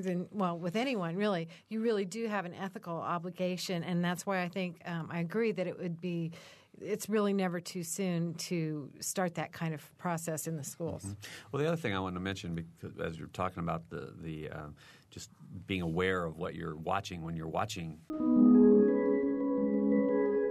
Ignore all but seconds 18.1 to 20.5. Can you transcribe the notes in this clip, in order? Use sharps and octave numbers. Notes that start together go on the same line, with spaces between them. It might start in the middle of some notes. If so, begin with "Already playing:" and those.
Already playing: D#4
B3
G#3
G#4
C#4
B4
C#4
C#4
B4
G#3
C#4
B4
G#4
G#4